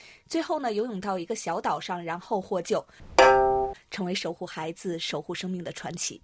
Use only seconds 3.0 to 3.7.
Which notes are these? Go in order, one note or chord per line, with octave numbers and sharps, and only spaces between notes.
C3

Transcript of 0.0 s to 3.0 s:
最后呢，游泳到一个小岛上，然后获救，